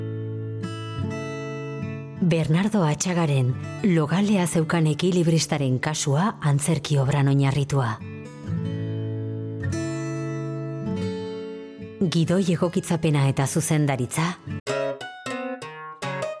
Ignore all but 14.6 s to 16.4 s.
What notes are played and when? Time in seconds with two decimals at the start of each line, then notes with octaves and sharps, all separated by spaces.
14.67 C#3 C#4 D#5 E5
15.01 F#5
15.26 B3 C4
15.62 D#3
16.02 C#3 F#3 G#4 C#5
16.22 D#5